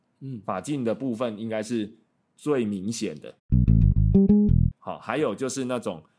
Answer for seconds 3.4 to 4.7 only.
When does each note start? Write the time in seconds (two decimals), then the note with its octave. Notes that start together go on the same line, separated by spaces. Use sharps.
3.52 B1
3.68 A1
3.81 G1
3.96 G#1
4.15 G3
4.29 G#3
4.49 E1